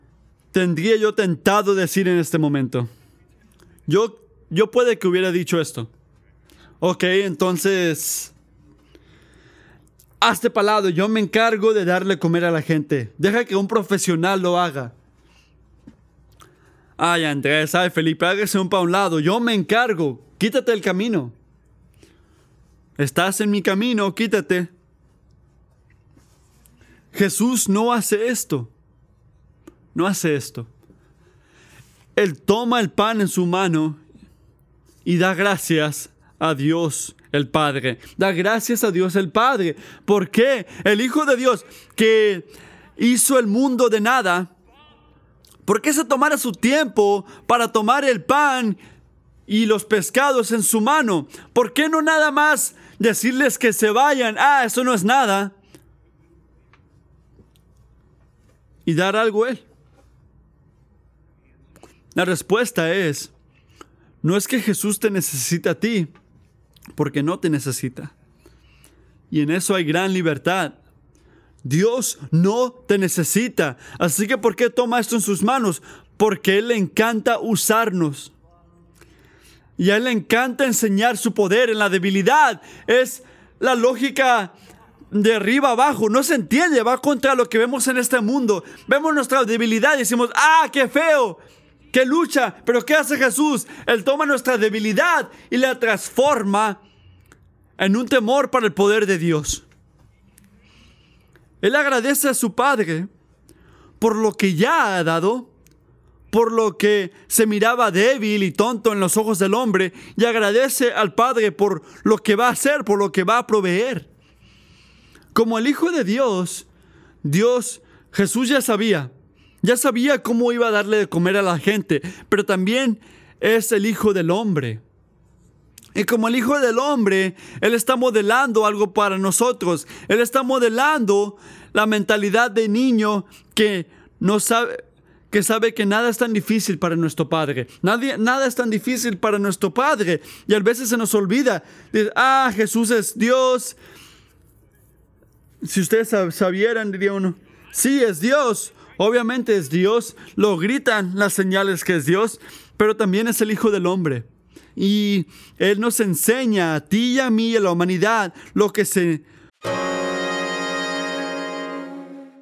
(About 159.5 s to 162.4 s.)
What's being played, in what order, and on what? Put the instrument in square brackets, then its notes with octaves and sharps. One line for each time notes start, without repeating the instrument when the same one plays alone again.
[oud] F3 F#3 [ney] C#4 [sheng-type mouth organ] G#4 A#4 C5 [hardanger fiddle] D#5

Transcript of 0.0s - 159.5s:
tendría yo tentado decir en este momento. Yo, yo puede que hubiera dicho esto. Ok, entonces, hazte palado, yo me encargo de darle comer a la gente. Deja que un profesional lo haga. Ay, Andrés, ay, Felipe, hágase un pa' un lado. Yo me encargo. Quítate el camino. Estás en mi camino, quítate. Jesús no hace esto. No hace esto. Él toma el pan en su mano y da gracias a Dios el Padre. Da gracias a Dios el Padre. ¿Por qué? El Hijo de Dios que hizo el mundo de nada ¿Por qué se tomara su tiempo para tomar el pan y los pescados en su mano? ¿Por qué no nada más decirles que se vayan? Ah, eso no es nada. Y dar algo a él. La respuesta es, no es que Jesús te necesita a ti, porque no te necesita. Y en eso hay gran libertad. Dios no te necesita. Así que ¿por qué toma esto en sus manos? Porque Él le encanta usarnos. Y a Él le encanta enseñar su poder en la debilidad. Es la lógica de arriba abajo. No se entiende. Va contra lo que vemos en este mundo. Vemos nuestra debilidad y decimos, ah, qué feo. Qué lucha. Pero ¿qué hace Jesús? Él toma nuestra debilidad y la transforma en un temor para el poder de Dios. Él agradece a su Padre por lo que ya ha dado, por lo que se miraba débil y tonto en los ojos del hombre, y agradece al Padre por lo que va a hacer, por lo que va a proveer. Como el Hijo de Dios, Dios, Jesús ya sabía, ya sabía cómo iba a darle de comer a la gente, pero también es el Hijo del Hombre. Y como el Hijo del Hombre, Él está modelando algo para nosotros. Él está modelando la mentalidad de niño que no sabe que sabe que nada es tan difícil para nuestro Padre. Nadie, nada es tan difícil para nuestro Padre. Y a veces se nos olvida. Ah, Jesús es Dios. Si ustedes sabieran, diría uno, sí, es Dios. Obviamente es Dios. Lo gritan las señales que es Dios. Pero también es el Hijo del Hombre. Y Él nos enseña a ti y a mí y a la humanidad lo que se,